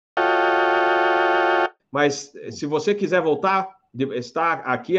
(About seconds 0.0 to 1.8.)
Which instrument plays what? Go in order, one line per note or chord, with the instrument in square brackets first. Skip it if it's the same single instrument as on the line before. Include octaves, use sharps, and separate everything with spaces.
[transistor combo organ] F4 F#4 A4 C#5 D#5 G5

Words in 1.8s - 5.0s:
Mas se você quiser voltar, está aqui